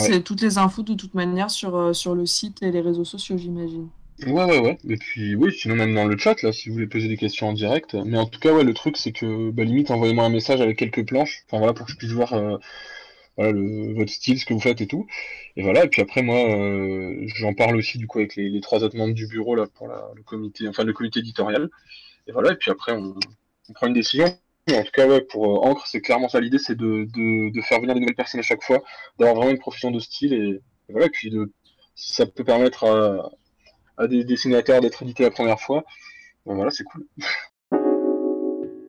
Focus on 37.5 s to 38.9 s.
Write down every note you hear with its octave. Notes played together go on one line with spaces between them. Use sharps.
C4 D4 D#4 F#4 G#4 C#5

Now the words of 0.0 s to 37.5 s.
c'est toutes les infos de toute manière sur euh, sur le site et les réseaux sociaux j'imagine. Ouais, ouais, ouais. Et puis, oui, sinon, même dans le chat, là, si vous voulez poser des questions en direct. Mais en tout cas, ouais, le truc, c'est que, bah, limite, envoyez-moi un message avec quelques planches. Enfin, voilà, pour que je puisse voir, euh, voilà, le, votre style, ce que vous faites et tout. Et voilà. Et puis après, moi, euh, j'en parle aussi, du coup, avec les, trois autres membres du bureau, là, pour la, le comité, enfin, le comité éditorial. Et voilà. Et puis après, on, on prend une décision. En tout cas, ouais, pour euh, Ancre, c'est clairement ça l'idée, c'est de, de, de faire venir des nouvelles personnes à chaque fois, d'avoir vraiment une profession de style et, et voilà. Et puis de, si ça peut permettre à, à des dessinateurs d'être édités la première fois, ben voilà, c'est cool.